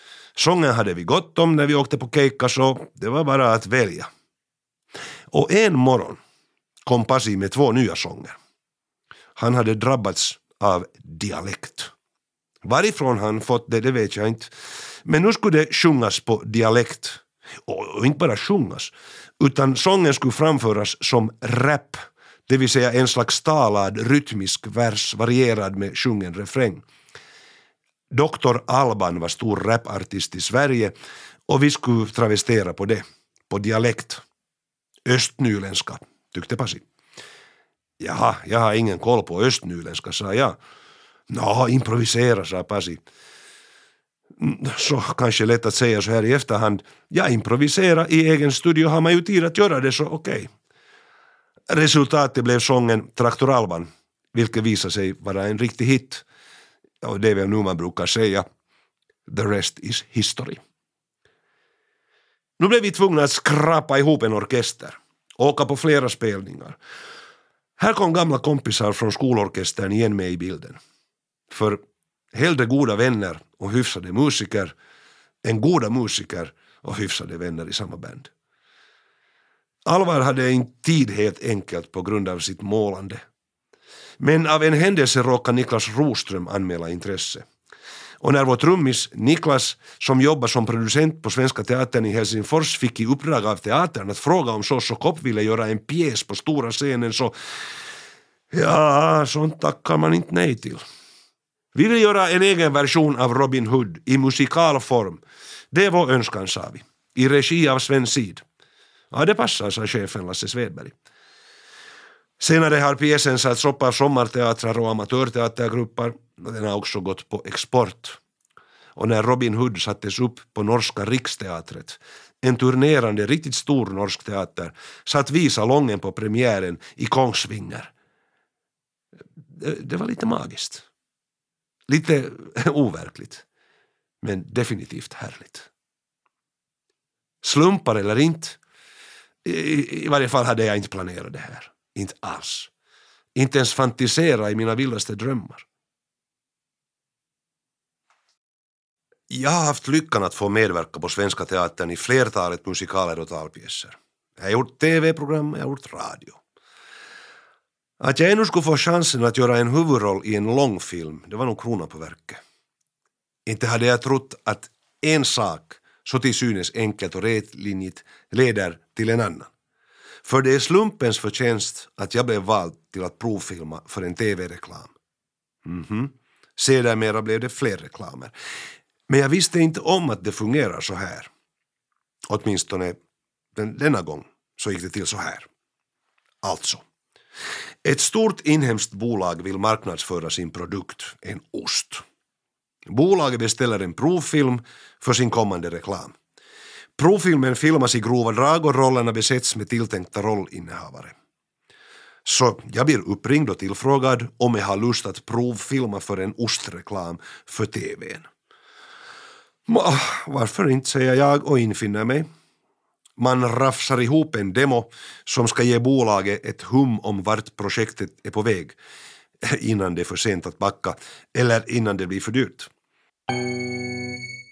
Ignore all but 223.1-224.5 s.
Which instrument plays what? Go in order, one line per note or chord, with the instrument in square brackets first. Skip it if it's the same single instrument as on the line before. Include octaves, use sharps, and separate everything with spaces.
[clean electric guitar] G2 B3 G5 [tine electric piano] B2 [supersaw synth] C#7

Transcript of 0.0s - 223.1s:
Sången hade vi gott om när vi åkte på keikka så det var bara att välja. Och en morgon kom Pasi med två nya sånger. Han hade drabbats av dialekt. Varifrån han fått det, det vet jag inte. Men nu skulle det sjungas på dialekt. Och inte bara sjungas, utan sången skulle framföras som rap, det vill säga en slags talad rytmisk vers varierad med sjungen refräng. Dr. Alban var stor rapartist i Sverige och vi skulle travestera på det. på dialekt. Östnyländska, tyckte Pasi. Jaha, jag har ingen koll på östnyländska, sa jag. Nå, improvisera, sa Pasi. Så kanske lätt att säga så här i efterhand. Ja, improvisera i egen studio har man ju tid att göra det, så okej. Okay. Resultatet blev sången Traktoralvan, vilket visade sig vara en riktig hit. Och det är väl nu man brukar säga the rest is history. Nu blev vi tvungna att skrapa ihop en orkester, åka på flera spelningar. Här kom gamla kompisar från skolorkestern igen med i bilden. För hellre goda vänner och hyfsade musiker än goda musiker och hyfsade vänner i samma band. Alvar hade inte tid helt enkelt på grund av sitt målande. Men av en händelse råkade Niklas Roström anmäla intresse. Och när vår trummis Niklas, som jobbar som producent på Svenska Teatern i Helsingfors, fick i uppdrag av teatern att fråga om Sosso Kopp ville göra en pjäs på stora scenen så ja, sånt tackar man inte nej till. Vi vill göra en egen version av Robin Hood i musikalform. Det är vår önskan, sa vi. I regi av Sven Sid. Ja, det passar, sa chefen Lasse Svedberg. Senare har pjäsen satts upp av sommarteatrar och amatörteatergrupper och den har också gått på export. Och när Robin Hood sattes upp på Norska Riksteatret, en turnerande, riktigt stor norsk teater, satt vi salongen på premiären i Kongsvinger. Det, det var lite magiskt. Lite overkligt. Men definitivt härligt. Slumpar eller inte, i, i varje fall hade jag inte planerat det här. Inte alls. Inte ens fantisera i mina vildaste drömmar. Jag har haft lyckan att få medverka på Svenska Teatern i flertalet musikaler och talpjäser. Jag har gjort tv-program, jag har gjort radio. Att jag ännu skulle få chansen att göra en huvudroll i en långfilm, det var nog kronan på verket. Inte hade jag trott att en sak, så till synes enkelt och rätlinjigt, leder till en annan. För det är slumpens förtjänst att jag blev vald till att provfilma för en tv-reklam. Mhm. Mm Sedermera blev det fler reklamer. Men jag visste inte om att det fungerar så här. Åtminstone den, denna gång så gick det till så här. Alltså. Ett stort inhemskt bolag vill marknadsföra sin produkt, en ost. Bolaget beställer en provfilm för sin kommande reklam. Provfilmen filmas i grova drag och rollerna besätts med tilltänkta rollinnehavare. Så jag blir uppringd och tillfrågad om jag har lust att provfilma för en ostreklam för TVn. Varför inte, säger jag och infinner mig. Man rafsar ihop en demo som ska ge bolaget ett hum om vart projektet är på väg innan det är för sent att backa eller innan det blir för dyrt.